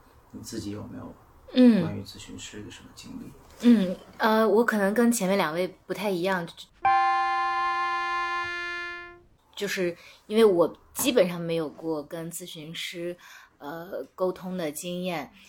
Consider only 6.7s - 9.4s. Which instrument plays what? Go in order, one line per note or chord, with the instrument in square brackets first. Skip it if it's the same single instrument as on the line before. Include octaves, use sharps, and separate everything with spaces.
[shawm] F4 [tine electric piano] G5 [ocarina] C6